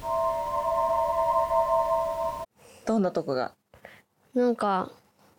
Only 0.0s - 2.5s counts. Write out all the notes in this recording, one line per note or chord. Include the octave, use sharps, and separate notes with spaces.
D5 E5 A#5 C6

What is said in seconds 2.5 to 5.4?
どんなとこが？なんか、